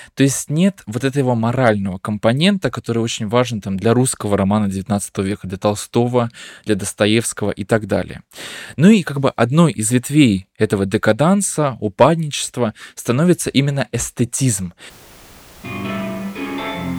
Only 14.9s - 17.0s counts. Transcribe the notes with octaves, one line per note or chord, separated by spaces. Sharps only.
G2 B2 F4
G3 A3 F4 B4 E5
C#4 F4 G#4 A4 B4
A4 C5 E5 F5 A5
F2 C3